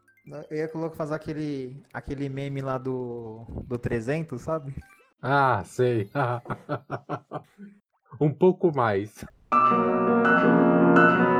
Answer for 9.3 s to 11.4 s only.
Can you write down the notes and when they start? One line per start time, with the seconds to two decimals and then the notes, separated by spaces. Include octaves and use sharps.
9.52 B2 D6 E6
9.71 F#3 A#3
9.88 B2
10.07 F#3 A#3
10.24 F2 E6 F#6
10.43 C#3 F3 A#3
10.60 F2
10.79 C#3 F3 A#3
10.96 B2 E6 F#6
11.15 F#3 B3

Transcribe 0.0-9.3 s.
Eu ia colocar fazer aquele, aquele meme lá do, do 300, sabe? Ah, sei. um pouco mais.